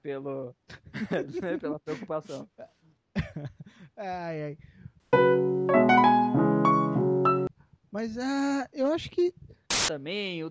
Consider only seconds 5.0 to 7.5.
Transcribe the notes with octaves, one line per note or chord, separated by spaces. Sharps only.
C#3 F#3 B4
C#5
B2 G#3 E5
F#5
B5
G#5
C#3 E3 G#3
C#6
C#3 F#3
E6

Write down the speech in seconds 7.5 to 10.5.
Mas ah, eu acho que. Também, o